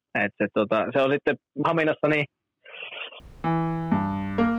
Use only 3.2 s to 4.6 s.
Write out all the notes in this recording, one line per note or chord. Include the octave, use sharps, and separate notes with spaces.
E3
G2
A#3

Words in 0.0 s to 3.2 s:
Et se, tota, se on sitten Haminassa niin